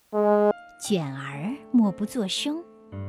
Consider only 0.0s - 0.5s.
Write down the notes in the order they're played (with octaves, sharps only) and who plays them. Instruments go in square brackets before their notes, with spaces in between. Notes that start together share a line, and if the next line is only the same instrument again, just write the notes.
[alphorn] G#3